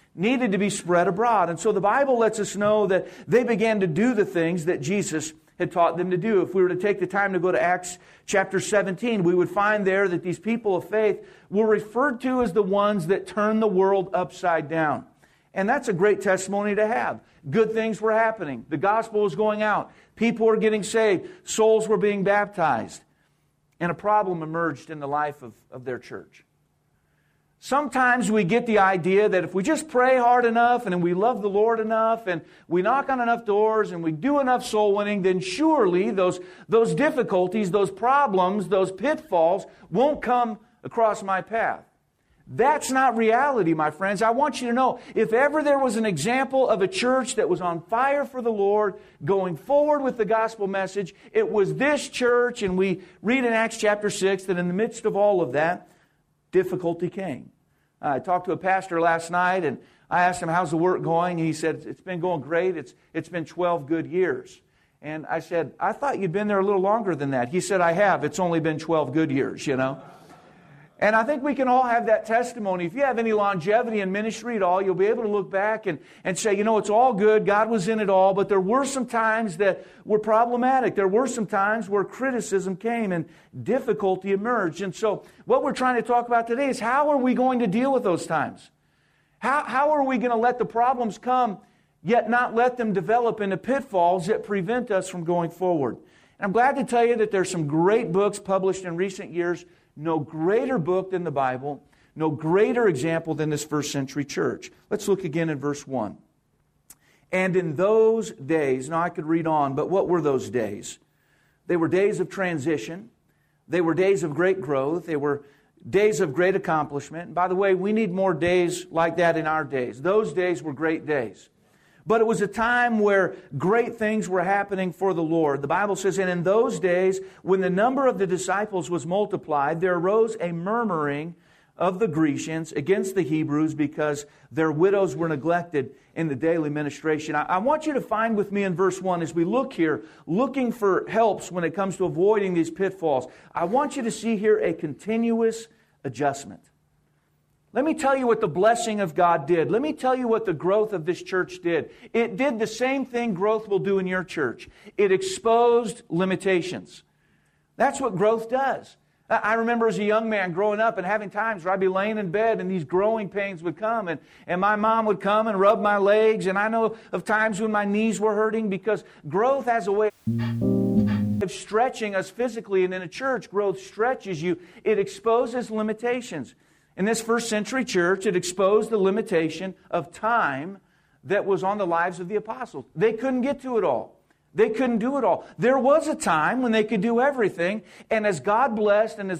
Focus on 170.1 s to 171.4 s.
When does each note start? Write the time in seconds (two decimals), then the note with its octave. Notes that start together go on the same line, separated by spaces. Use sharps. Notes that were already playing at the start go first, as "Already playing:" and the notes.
170.27 A#2
170.61 G3 C4 D#4
170.95 G#2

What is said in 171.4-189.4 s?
of stretching us physically. And in a church, growth stretches you. It exposes limitations. In this first century church, it exposed the limitation of time that was on the lives of the apostles. They couldn't get to it all. They couldn't do it all. There was a time when they could do everything, and as God blessed and as